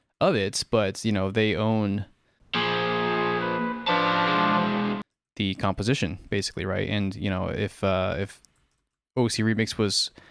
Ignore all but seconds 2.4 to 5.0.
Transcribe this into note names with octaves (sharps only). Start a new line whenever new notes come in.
A#2 F3 G#4
B4
F3 D4 B4 A5
B2 G#3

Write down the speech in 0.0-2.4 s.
of it, but you know they own